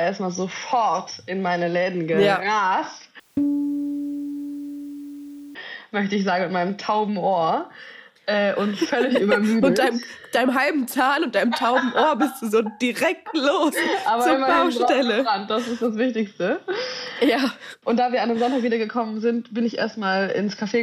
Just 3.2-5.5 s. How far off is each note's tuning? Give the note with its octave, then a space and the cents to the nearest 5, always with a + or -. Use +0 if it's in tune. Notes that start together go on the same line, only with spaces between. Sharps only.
D4 -40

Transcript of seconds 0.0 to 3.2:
erstmal sofort in meine Läden gerast, ja.